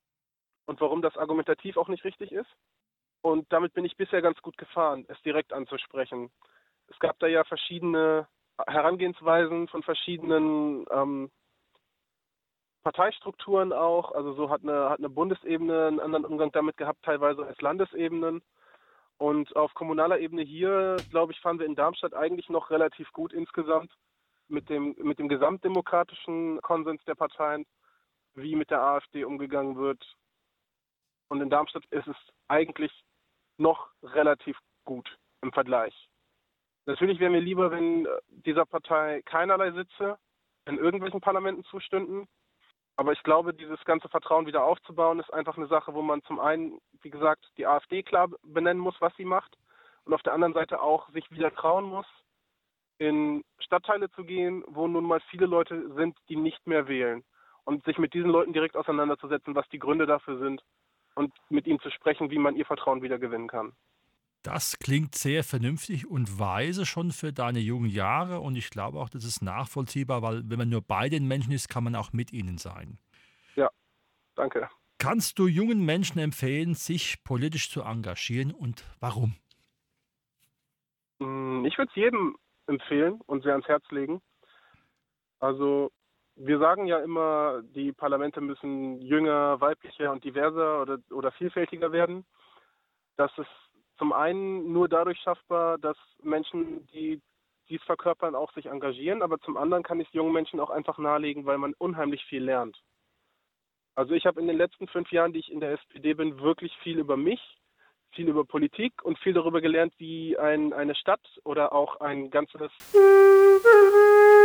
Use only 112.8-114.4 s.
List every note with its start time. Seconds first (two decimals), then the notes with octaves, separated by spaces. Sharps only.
112.94 G#4
112.98 G4
113.64 A#4
113.73 G#4
113.82 G4
113.92 G#4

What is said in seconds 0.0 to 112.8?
und warum das argumentativ auch nicht richtig ist. Und damit bin ich bisher ganz gut gefahren, es direkt anzusprechen. Es gab da ja verschiedene Herangehensweisen von verschiedenen ähm, Parteistrukturen auch. Also so hat eine, hat eine Bundesebene einen anderen Umgang damit gehabt, teilweise als Landesebenen. Und auf kommunaler Ebene hier, glaube ich, fahren wir in Darmstadt eigentlich noch relativ gut insgesamt mit dem, mit dem gesamtdemokratischen Konsens der Parteien, wie mit der AfD umgegangen wird. Und in Darmstadt ist es eigentlich noch relativ gut im Vergleich. Natürlich wäre mir lieber, wenn dieser Partei keinerlei Sitze in irgendwelchen Parlamenten zustünden. Aber ich glaube, dieses ganze Vertrauen wieder aufzubauen, ist einfach eine Sache, wo man zum einen, wie gesagt, die AfD klar benennen muss, was sie macht. Und auf der anderen Seite auch sich wieder trauen muss, in Stadtteile zu gehen, wo nun mal viele Leute sind, die nicht mehr wählen. Und sich mit diesen Leuten direkt auseinanderzusetzen, was die Gründe dafür sind und mit ihnen zu sprechen, wie man ihr Vertrauen wieder gewinnen kann. Das klingt sehr vernünftig und weise schon für deine jungen Jahre und ich glaube auch, das ist nachvollziehbar, weil wenn man nur bei den Menschen ist, kann man auch mit ihnen sein. Ja, danke. Kannst du jungen Menschen empfehlen, sich politisch zu engagieren und warum? Hm, ich würde es jedem empfehlen und sehr ans Herz legen. Also wir sagen ja immer, die Parlamente müssen jünger, weiblicher und diverser oder, oder vielfältiger werden. Das ist zum einen nur dadurch schaffbar, dass Menschen, die dies verkörpern, auch sich engagieren, aber zum anderen kann ich es jungen Menschen auch einfach nahelegen, weil man unheimlich viel lernt. Also ich habe in den letzten fünf Jahren, die ich in der SPD bin, wirklich viel über mich, viel über Politik und viel darüber gelernt, wie ein, eine Stadt oder auch ein ganzes